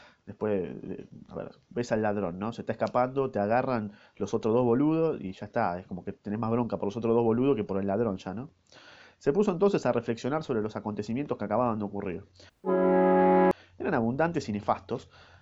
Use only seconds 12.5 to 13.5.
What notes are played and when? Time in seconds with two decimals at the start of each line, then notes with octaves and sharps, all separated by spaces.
12.65 F#3 C#4 E4 G#4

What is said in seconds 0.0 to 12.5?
después, eh, a ver, ves al ladrón, ¿no? Se está escapando, te agarran los otros dos boludos y ya está. Es como que tenés más bronca por los otros dos boludos que por el ladrón ya, ¿no? Se puso entonces a reflexionar sobre los acontecimientos que acababan de ocurrir.